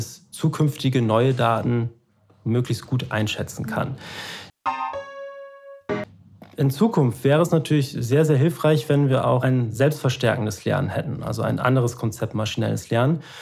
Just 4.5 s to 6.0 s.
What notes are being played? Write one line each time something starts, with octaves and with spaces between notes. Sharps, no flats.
G5 A5 A#5 C6 D#6
C#5
G#2 B2 E3 G#3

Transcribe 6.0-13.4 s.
In Zukunft wäre es natürlich sehr, sehr hilfreich, wenn wir auch ein selbstverstärkendes Lernen hätten, also ein anderes Konzept maschinelles Lernen,